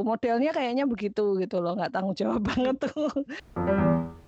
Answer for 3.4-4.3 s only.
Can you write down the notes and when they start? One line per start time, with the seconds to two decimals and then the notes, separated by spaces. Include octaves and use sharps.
3.56 F2
3.67 G3
3.78 E2